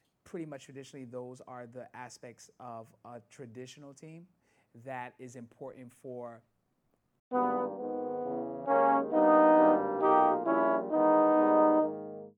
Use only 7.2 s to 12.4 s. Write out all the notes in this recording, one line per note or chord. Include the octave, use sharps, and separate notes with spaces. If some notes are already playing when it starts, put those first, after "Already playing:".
G#1 G2 G3 A#3 B3
G#1 G#2 D#3 B3
E2 C#3 E3
D#2 D#3 G#3 A#3 C#4
G2 G3 A#3 B3 D#4
G#1 G2 G3 A#3
B1 A#2 A#3 D#4 G4
A#1 A#2 G3 C#4 E4
E2 D#3 G#3 B3 D#4
G#2 D#3 G3
G#2 D#3 A#3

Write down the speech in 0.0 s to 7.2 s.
pretty much traditionally, those are the aspects of a traditional team that is important for